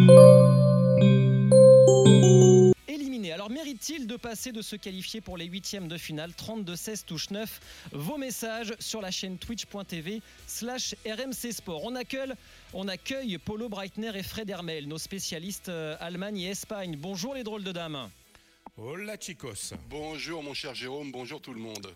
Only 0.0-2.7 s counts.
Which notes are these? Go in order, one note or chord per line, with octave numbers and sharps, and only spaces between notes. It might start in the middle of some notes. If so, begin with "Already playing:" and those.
Already playing: C3 F#3
C5
D5
C3 G3
C5
G4
C3 G3 A4
F#4
F#4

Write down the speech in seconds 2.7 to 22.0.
éliminé. Alors mérite-t-il de passer de se qualifier pour les huitièmes de finale? 32-16 touche 9 Vos messages sur la chaîne twitch.tv slash RMC Sport. On accueille, on accueille Polo Breitner et Fred Hermel, nos spécialistes euh, Allemagne et Espagne. Bonjour les drôles de dames. Hola chicos. Bonjour mon cher Jérôme, bonjour tout le monde.